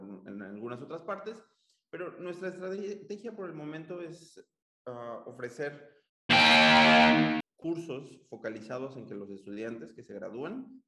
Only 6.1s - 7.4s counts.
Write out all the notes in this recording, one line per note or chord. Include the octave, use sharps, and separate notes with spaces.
D#2 G5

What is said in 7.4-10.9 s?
cursos focalizados en que los estudiantes que se gradúan